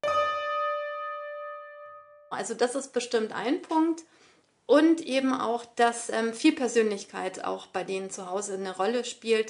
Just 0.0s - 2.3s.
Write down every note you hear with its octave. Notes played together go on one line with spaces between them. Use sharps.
D5 D#6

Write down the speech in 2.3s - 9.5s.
Also das ist bestimmt ein Punkt. Und eben auch, dass ähm, viel Persönlichkeit auch bei denen zu Hause eine Rolle spielt.